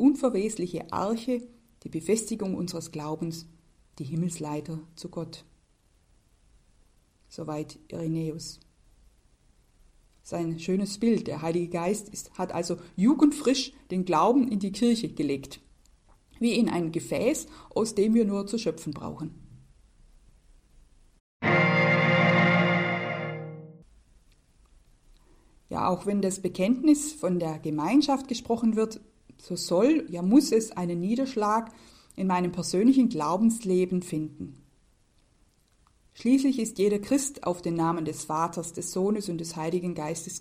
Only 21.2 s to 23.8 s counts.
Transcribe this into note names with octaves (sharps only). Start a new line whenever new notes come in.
A#2 D#3 F3 F5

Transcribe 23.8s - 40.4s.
Ja, auch wenn das Bekenntnis von der Gemeinschaft gesprochen wird, so soll, ja muss es einen Niederschlag in meinem persönlichen Glaubensleben finden. Schließlich ist jeder Christ auf den Namen des Vaters, des Sohnes und des Heiligen Geistes